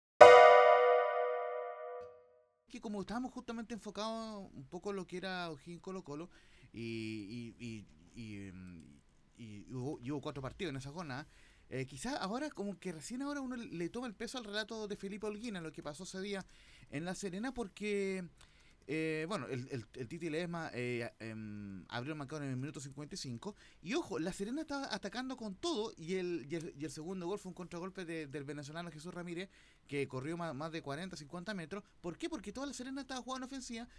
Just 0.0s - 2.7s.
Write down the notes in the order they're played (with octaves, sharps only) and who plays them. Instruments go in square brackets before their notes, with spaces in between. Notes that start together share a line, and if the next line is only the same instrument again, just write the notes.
[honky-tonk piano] B4 D5 D#5 F5 F#5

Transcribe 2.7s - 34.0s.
que Como estábamos justamente enfocados un poco en lo que era O'Higgins Colo Colo, y, y, y, y, hubo, hubo cuatro partidos en esa jornada, eh, quizás ahora, como que recién ahora uno le toma el peso al relato de Felipe Holguín, lo que pasó ese día en La Serena, porque... Eh, bueno, el, el, el eh, em, abrió el marcador en el minuto 55. Y ojo, La Serena estaba atacando con todo. Y el, segundo gol fue un contragolpe de- del venezolano Jesús Ramírez, que corrió más, de 40, 50 metros. ¿Por qué? Porque toda La Serena estaba jugando ofensiva.